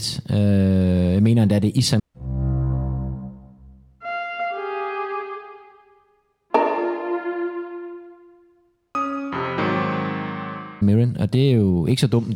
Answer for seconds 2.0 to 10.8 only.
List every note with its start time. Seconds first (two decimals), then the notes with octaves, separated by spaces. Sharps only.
2.19 C2
4.03 F5
4.53 G4 G#4
6.54 D4 F4 A#4
8.95 C#4 D#6
9.32 F2 C3
9.58 G#2 D#3 F#3 C4